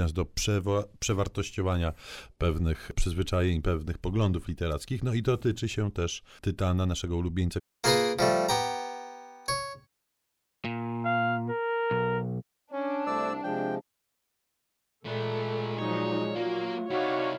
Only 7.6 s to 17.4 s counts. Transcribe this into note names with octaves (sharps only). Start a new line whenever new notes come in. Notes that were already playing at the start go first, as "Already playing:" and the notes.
A#3 F4 G#4 A#4 B4 F5
F3 G3 A3
B3 G4 A#5
C#5
A#2
F5
A#4
B1
C#4 D4
C2 A3 C5 D5 E6
C3 F3 G#3 G5
A#2 G#3 A3 A4 B4
F3 F#3 D#4 C#5
F#3 A#3 F4 A#4
C3 D#4 E4 F#4 C#5 D5 F5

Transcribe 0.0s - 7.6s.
nas do przewa- przewartościowania pewnych przyzwyczajeń, pewnych poglądów literackich. No i to tyczy się też Tytana, naszego ulubieńca,